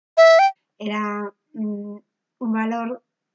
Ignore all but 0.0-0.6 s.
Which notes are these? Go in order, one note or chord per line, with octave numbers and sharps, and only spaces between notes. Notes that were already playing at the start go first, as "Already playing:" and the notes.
E5
G5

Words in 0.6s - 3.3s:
era mm, un valor